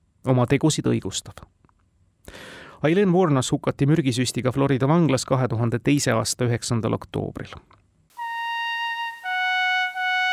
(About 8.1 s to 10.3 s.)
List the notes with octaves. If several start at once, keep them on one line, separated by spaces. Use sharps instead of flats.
A#5
F#5
F#5